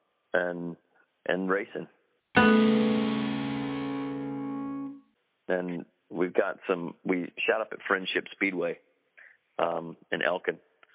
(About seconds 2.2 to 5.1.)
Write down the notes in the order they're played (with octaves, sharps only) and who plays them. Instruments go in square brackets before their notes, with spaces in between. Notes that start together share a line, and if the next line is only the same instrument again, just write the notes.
[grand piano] A3 [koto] B3 [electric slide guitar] C#4 G#4 B4